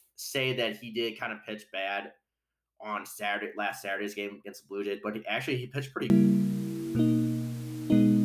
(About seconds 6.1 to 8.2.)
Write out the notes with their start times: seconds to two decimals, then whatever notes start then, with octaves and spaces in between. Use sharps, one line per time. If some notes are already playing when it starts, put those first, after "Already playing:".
Already playing: C#3 G3 A#3 E4
6.95 B2 A#3 D#4
7.90 B2 G#3 B3 D#4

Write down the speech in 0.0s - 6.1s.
say that he did kind of pitch bad on Saturday last Saturday's game against the Blue Jays, but he, actually he pitched pretty